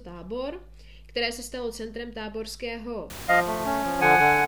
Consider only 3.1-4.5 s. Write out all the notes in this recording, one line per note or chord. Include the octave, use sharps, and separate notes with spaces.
F3 D#5 F5
A3
C#4
F3
D3 F#5 G#5
D3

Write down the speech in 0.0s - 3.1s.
Tábor, které se stalo centrem táborského